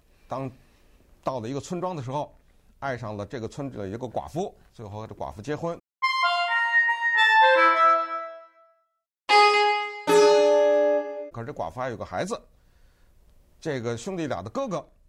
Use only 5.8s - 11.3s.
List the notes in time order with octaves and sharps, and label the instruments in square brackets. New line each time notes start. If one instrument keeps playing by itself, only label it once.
[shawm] C6
F5
A#5
A#5
A5
C5
E4
E5
[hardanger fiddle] G#4
[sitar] D4 G#4